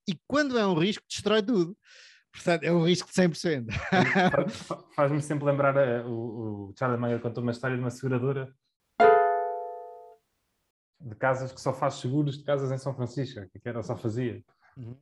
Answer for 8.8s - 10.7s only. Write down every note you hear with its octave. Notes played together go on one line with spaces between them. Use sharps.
G#4 A4 B4 F5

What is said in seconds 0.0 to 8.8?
E quando é um risco, destrói tudo. Portanto, é um risco de 100%. Faz-me sempre lembrar uh, o, o Charlie Mayer contou uma história de uma seguradora